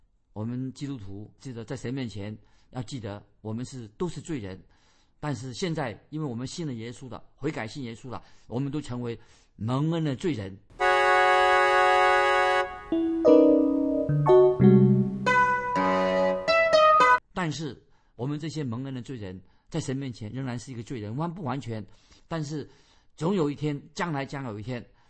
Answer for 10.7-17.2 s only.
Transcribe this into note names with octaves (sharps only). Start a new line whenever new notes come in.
F#4 G#4 C#5 F#5 B5
E4
C#4 D#4 A#4 B4 D5 D#5
D3
F#4 D#5 F#5 A5 C#6
C3 G3 G#3 F#4
B4
F#2
E5
D#5
B4